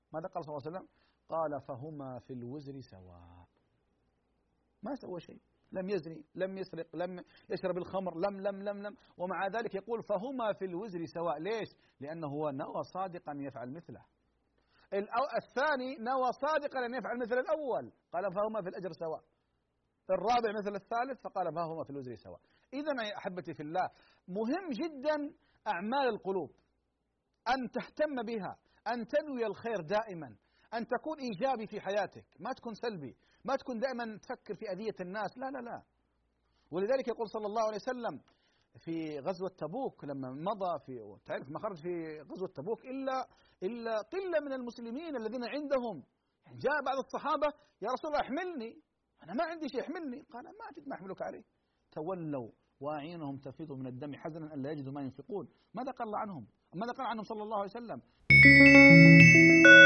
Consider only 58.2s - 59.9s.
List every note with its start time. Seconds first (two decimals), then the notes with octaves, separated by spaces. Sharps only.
58.30 C#2 C#7
58.43 C#4 B6
58.56 C#7
58.60 C#4
58.66 E7
58.74 C#4 C#7
58.90 E3
59.05 E3
59.20 B2 E7
59.35 E4
59.50 E4
59.65 C#5 F#6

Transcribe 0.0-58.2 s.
ماذا قال صلى الله عليه وسلم؟ قال فهما في الوزر سواء. ما سوى شيء. لم يزني لم يسرق لم يشرب الخمر لم لم لم لم. ومع ذلك يقول فهما في الوزر سواء. ليش؟ لأنه هو نوى صادقا يفعل مثله. الثاني نوى صادقا أن يفعل مثل الأول. قال فهما في الأجر سواء. الرابع مثل الثالث فقال فهما في الوزر سواء. إذا يا أحبتي في الله مهم جدا أعمال القلوب. أن تهتم بها أن تنوي الخير دائما. أن تكون إيجابي في حياتك. ما تكون سلبي. ما تكون دائما تفكر في أذية الناس. لا لا لا. ولذلك يقول صلى الله عليه وسلم في غزوة تبوك لما مضى في تعرف ما خرج في غزوة تبوك إلا إلا قلة من المسلمين الذين عندهم. جاء بعض الصحابة يا رسول الله احملني. أنا ما عندي شيء احملني. قال ما أجد ما أحملك عليه. تولوا وأعينهم تفيض من الدم حزنا ألا يجدوا ما ينفقون. ماذا قال عنهم؟ ماذا قال عنهم صلى الله عليه وسلم؟